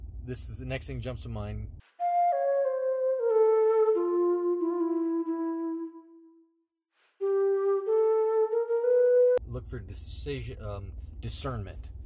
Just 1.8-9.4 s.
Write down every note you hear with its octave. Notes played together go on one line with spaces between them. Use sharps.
F5
C#5
C5
A#4
A4
F4
E4
F4
E4
E4
G4
A4
A#4
A#4
B4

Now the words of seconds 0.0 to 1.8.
this is the next thing jumps to mind.